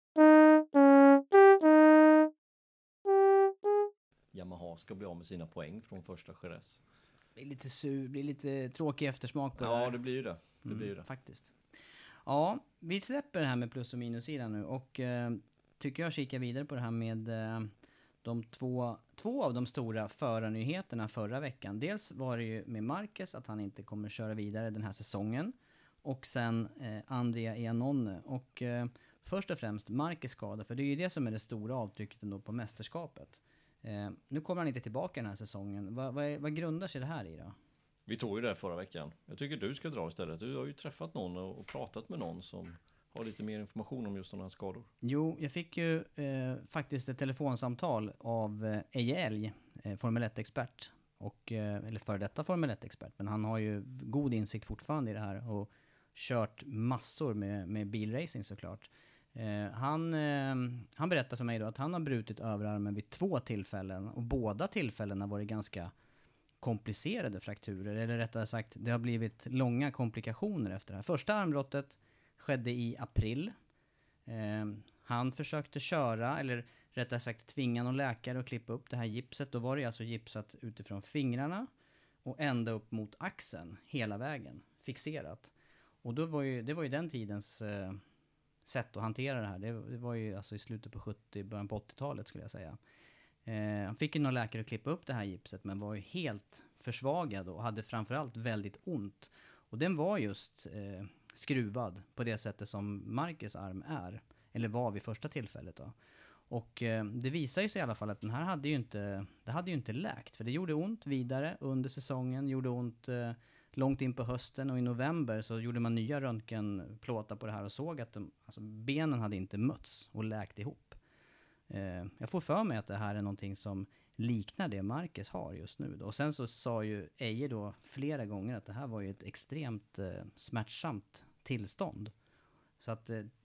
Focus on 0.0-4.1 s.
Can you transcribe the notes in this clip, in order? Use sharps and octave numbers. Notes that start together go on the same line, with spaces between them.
D#4
C#4
G4
D#4
G4
G#4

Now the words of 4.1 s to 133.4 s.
Yamaha ska bli av med sina poäng från första Jerez. Det blir lite sur, blir lite tråkig eftersmak på det Ja, det blir ju det. Det Mm, blir ju det. Faktiskt. Ja, vi släpper det här med plus och minussidan nu och eh, tycker jag kikar vidare på det här med eh, de två, två av de stora förarnyheterna förra veckan. Dels var det ju med Marquez att han inte kommer köra vidare den här säsongen. Och sen eh, Andrea Iannone. Och eh, först och främst Marquez skada, för det är ju det som är det stora avtrycket ändå på mästerskapet. Eh, nu kommer han inte tillbaka den här säsongen. Va, vad, är, vad grundar sig det här i då? Vi tog ju det förra veckan. Jag tycker du ska dra istället. Du har ju träffat någon och och pratat med någon som har lite mer information om just sådana här skador. Jo, jag fick ju eh, faktiskt ett telefonsamtal av eh, Eje Elg, eh, Formel 1-expert. Och, eh, eller före detta Formel 1-expert, men han har ju god insikt fortfarande i det här och kört massor med, med bilracing såklart. Eh, han, eh, han berättade för mig då att han har brutit överarmen vid två tillfällen och båda tillfällena var det ganska komplicerade frakturer, eller rättare sagt, det har blivit långa komplikationer efter det här. Första armbrottet skedde i april. Eh, han försökte köra, eller rättare sagt tvinga någon läkare att klippa upp det här gipset. Då var det alltså gipsat utifrån fingrarna och ända upp mot axeln hela vägen, fixerat. Och då var ju, det var ju den tidens eh, sätt att hantera det här. Det, det var ju alltså i slutet på 70, början på 80-talet skulle jag säga. Eh, han fick ju någon läkare att klippa upp det här gipset men var ju helt försvagad och hade framförallt väldigt ont. Och den var just eh, skruvad på det sättet som Marcus arm är. Eller var vid första tillfället då. Och eh, det visar ju sig i alla fall att den här hade ju inte, det hade ju inte läkt. För det gjorde ont vidare under säsongen, gjorde ont eh, långt in på hösten och i november så gjorde man nya röntgenplåtar på det här och såg att de, alltså, benen hade inte mötts och läkt ihop. Eh, jag får för mig att det här är någonting som liknar det Marcus har just nu. Då. Och sen så sa ju Eje då flera gånger att det här var ju ett extremt eh, smärtsamt tillstånd. Så att eh,